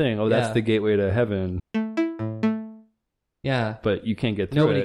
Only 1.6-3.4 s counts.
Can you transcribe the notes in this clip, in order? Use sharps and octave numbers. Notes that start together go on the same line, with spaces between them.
A3
E4
A2
A3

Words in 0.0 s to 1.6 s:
thing. Oh, that's Yeah. the gateway to heaven.